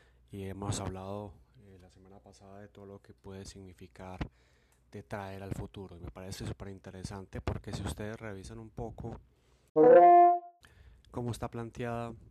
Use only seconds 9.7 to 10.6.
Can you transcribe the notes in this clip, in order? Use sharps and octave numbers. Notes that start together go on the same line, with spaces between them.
D#3
B3
F3
F4